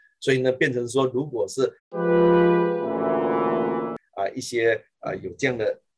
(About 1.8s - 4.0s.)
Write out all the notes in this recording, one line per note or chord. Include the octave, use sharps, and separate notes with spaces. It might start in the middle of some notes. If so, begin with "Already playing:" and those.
F3 G#3 F4 G4 B4
A1 D2 A#2 E3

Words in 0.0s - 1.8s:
所以呢，变成说，如果是